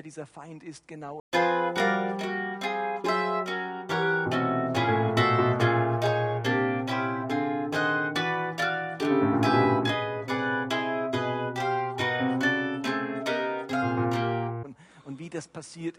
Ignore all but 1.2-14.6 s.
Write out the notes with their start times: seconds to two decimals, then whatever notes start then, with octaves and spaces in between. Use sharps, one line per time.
1.33 F3 C4 F4 G#4 B4
1.76 G3 F#4 A#4 D5 F5
2.19 A#3 D#4
2.23 F#4
2.61 C4 F4 G#4
3.04 F#3 F4 G#4 C5 E5
3.46 C#4 F#4 A#4
3.89 E3 G4 A#4 C#5 F#5
4.26 B2
4.32 C3 A3 C#4 F#4
4.74 A#2 C#4 E4 G#4 C#5
4.88 A2
5.03 A#2
5.17 B2 F#4 A4 C5 E5
5.39 B2
5.60 A#2 A3 C#4 F4 G#4
6.02 D#4 G#4 C#5
6.44 C3 A#3 D4 G4
6.87 C#4 E4 G4 C5
7.29 D3 C4 F4 G#4
7.72 D#3 G#4 C5 D#5 F#5
8.15 E3 F#4 B4 D5
8.58 F#4 A#4 D5 F5
9.00 D3 A3 D4 G4
9.11 C#3
9.22 A2
9.32 A#2
9.43 G4 B4 E5 G#5
9.53 B2
9.64 B2
9.85 G#4 B4 D#5
10.27 C3 G#4 B4 D5 F#5
10.70 E4 G#4 C5 D#5
11.13 B2 G#4 B4 D#5
11.56 G4 C5 F5
11.98 B2 A#3 D#4 F#4 B4
12.19 C3
12.41 C#3 F#4 A4 D5
12.84 A3 C4 E4 G#4
13.26 B3 D#4 G4 A#4
13.69 C3 G#4 C5 F5
13.82 A#2
13.97 A#2
14.11 A#3 D4 G4 A#4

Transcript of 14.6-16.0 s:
und, und wie das passiert